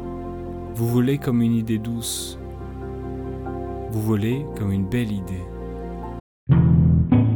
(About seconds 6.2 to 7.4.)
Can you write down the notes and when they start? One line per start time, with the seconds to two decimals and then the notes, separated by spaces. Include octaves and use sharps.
6.49 E1 E2 C#3
7.12 A2 B3 C#4